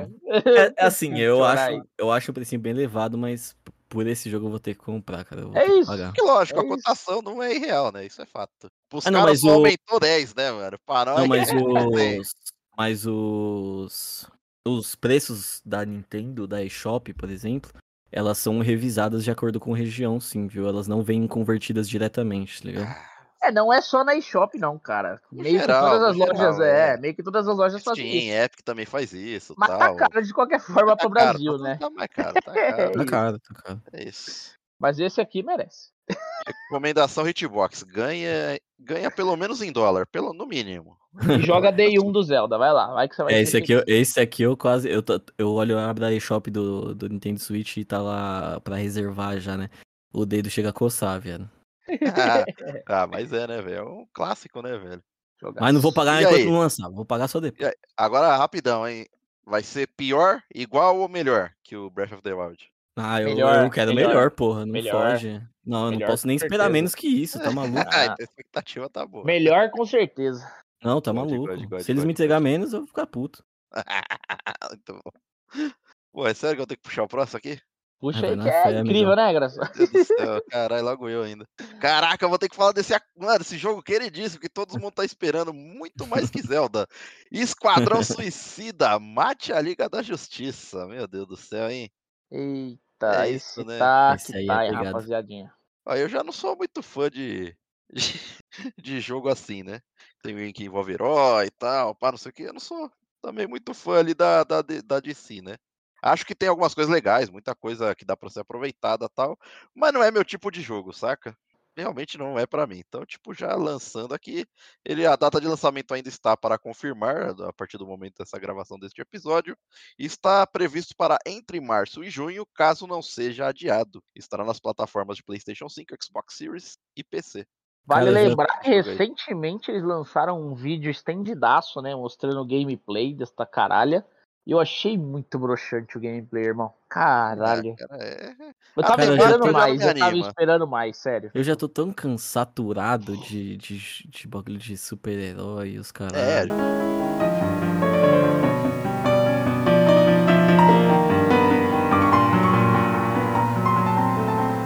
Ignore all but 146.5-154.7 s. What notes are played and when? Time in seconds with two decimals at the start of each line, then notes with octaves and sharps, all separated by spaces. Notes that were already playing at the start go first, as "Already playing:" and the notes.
Already playing: D#3 G#3 E4
146.59 C#4
146.80 E4
147.00 D#3
147.20 F3 D#5
147.41 G2
147.62 F3
147.82 A3 C#5
147.93 D5
148.02 D3 C#5
148.13 C5
148.23 F3
148.43 B2 C#5
148.65 B2
148.85 G3
149.04 B2 D5
149.26 C#4
149.46 B2
149.66 F3 D5
149.86 D#4 D5
149.97 D#5
150.07 F3
150.27 F3 E5
150.48 F3
150.59 A#5
150.69 A#3
150.89 D#3
151.10 G2
151.30 B3
151.50 B3
151.71 D#3
151.91 G2 D6
152.02 C#6
152.12 A#2 C6
152.33 F#3
152.43 C#6
152.53 A#2
152.74 A#2
152.95 A#2
153.15 B3
153.35 A#2 A#5
153.56 F#3
153.66 C6
153.76 F#3
153.86 A5
153.97 C4 A#5
154.17 A3
154.28 A5
154.38 C4